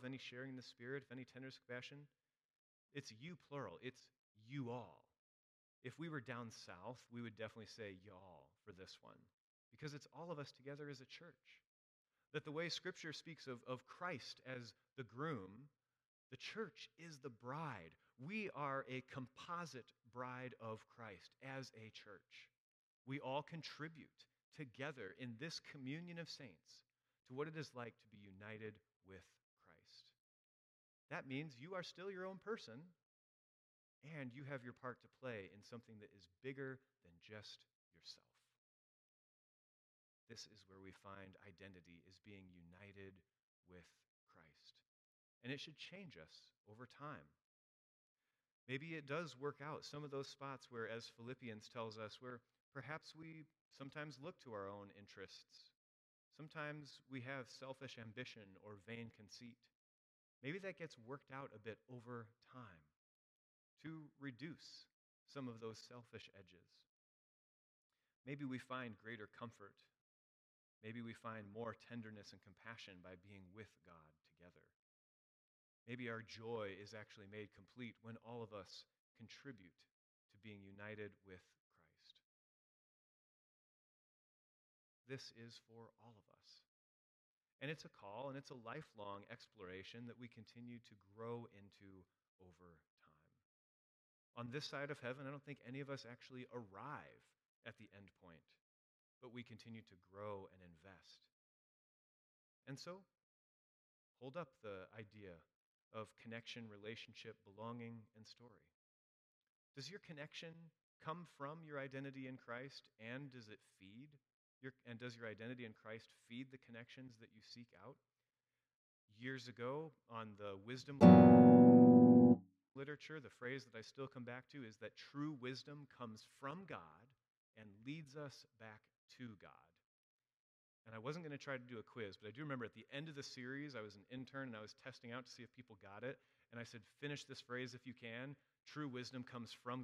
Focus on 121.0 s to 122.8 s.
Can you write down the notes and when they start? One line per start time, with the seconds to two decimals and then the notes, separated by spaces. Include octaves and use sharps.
121.01 G2 A#2 E3 F#3 B3